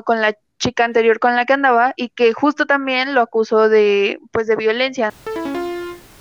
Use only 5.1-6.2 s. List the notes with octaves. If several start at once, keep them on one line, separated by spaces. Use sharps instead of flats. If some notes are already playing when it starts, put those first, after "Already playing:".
A4
E4
C#4
F4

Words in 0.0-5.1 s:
con la chica anterior con la que andaba y que justo también lo acusó de, pues, de violencia,